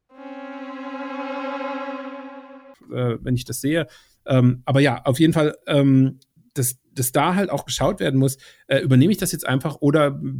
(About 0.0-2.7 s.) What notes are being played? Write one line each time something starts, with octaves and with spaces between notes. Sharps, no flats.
C4 C#4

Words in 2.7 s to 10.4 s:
äh, wenn ich das sehe. Ähm, aber ja, auf jeden Fall ähm, dass, dass da halt auch geschaut werden muss, äh, übernehme ich das jetzt einfach oder